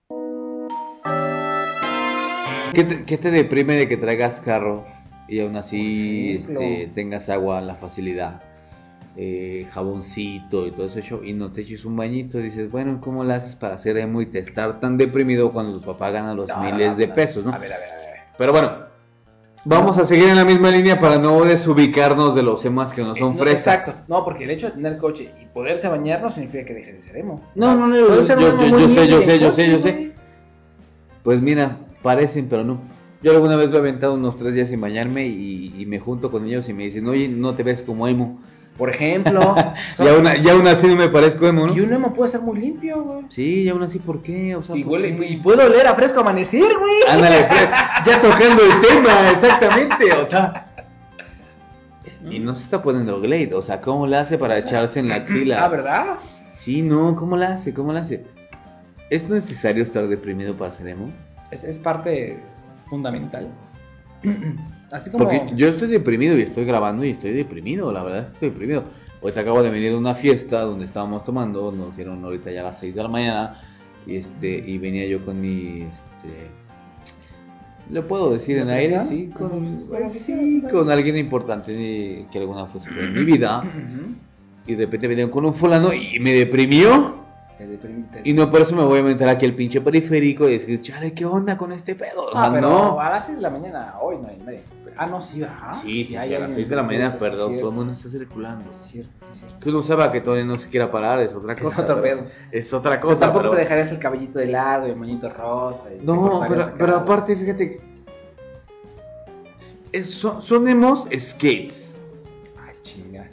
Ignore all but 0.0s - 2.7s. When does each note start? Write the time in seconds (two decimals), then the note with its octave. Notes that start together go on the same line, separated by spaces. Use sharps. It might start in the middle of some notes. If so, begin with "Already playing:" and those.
0.10 B3 D#4
0.70 A#5
1.05 D#3 B3 D4 G4 C#5 E5 A5
1.83 B3 D#4 F4 A#4 C5
2.46 C3 A4 C#5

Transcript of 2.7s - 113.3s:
¿Qué te, qué te deprime de que traigas carro y aún así este, tengas agua, la facilidad, eh, jaboncito y todo eso show, y no te eches un bañito? Dices, bueno, ¿cómo la haces para ser emo y te estar tan deprimido cuando tu papá gana los No, miles no, de pesos, no? A ver, a ver, a ver. Pero bueno, vamos a seguir en la misma línea para no desubicarnos de los emas que no son fresas. Exacto. No, porque el hecho de tener coche y poderse bañar no significa que deje de ser emo. No, no, no, yo, yo- yo- yo sé, yo sé, yo sé, yo sé. Pues mira, parecen, pero no. Yo alguna vez me he aventado unos tres días sin bañarme y, y me junto con ellos y me dicen, oye, no te ves como emo. Por ejemplo. Y aún, y aún así no me parezco emo, ¿no? Y un emo puede ser muy limpio, güey. Sí, y aún así, ¿por qué? O sea, Y, ¿por huele- qué? y puede oler a fresco amanecer, güey. Ándale, pues, ya tocando el tema, exactamente, o sea. Y no se está poniendo Glade, o sea, ¿cómo le hace para echarse en la axila? Ah, ¿verdad? Sí, no, ¿cómo la hace? ¿Cómo la hace? ¿Es necesario estar deprimido para ser emo? Es, es parte fundamental. Así como. Porque yo estoy deprimido y estoy grabando y estoy deprimido, la verdad es que estoy deprimido. Ahorita acabo de venir de una fiesta donde estábamos tomando, nos dieron ahorita ya a las 6 de la mañana y este y venía yo con mi este ¿Le puedo decir en aire? Sí, con, Pues, sí, con alguien importante que alguna vez fue en mi vida y de repente vinieron con un fulano y me deprimió. Te Y no por eso me voy a meter aquí el pinche periférico y decir, chale, ¿qué onda con este pedo? O Ah, pero no. a las 6 de la mañana hoy no hay nadie. Ah, no, sí, ajá. Sí, sí, sí, a las alguien 6 de la mañana, perdón, es todo el mundo está circulando. sí, Es cierto, sí, es cierto. Que uno sepa que todavía no se quiera parar, es otra Es cosa. otro pero- pedo. Es otra Pero cosa. tampoco pero- te dejarías el cabellito de lado y el moñito rosa. No, pero, pero aparte, fíjate. es- son, son emos skates. Ay, chinga.